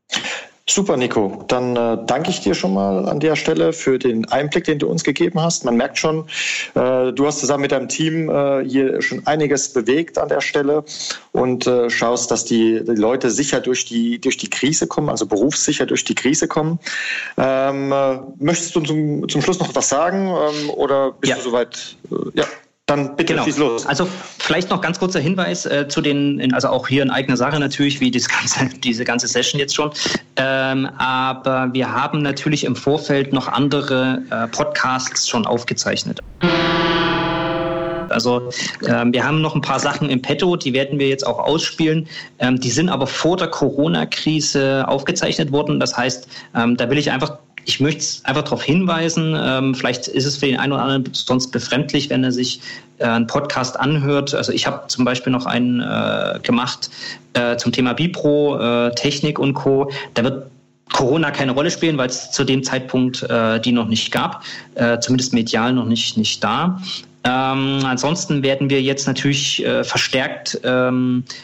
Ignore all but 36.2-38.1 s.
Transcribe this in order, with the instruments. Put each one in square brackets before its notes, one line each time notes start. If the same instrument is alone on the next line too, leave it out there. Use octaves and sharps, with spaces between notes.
[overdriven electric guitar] F3 E4